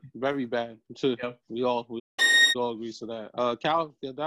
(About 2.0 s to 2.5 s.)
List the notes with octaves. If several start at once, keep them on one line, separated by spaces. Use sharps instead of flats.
A#6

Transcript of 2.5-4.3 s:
all agree to that. Uh, Cal, yeah, that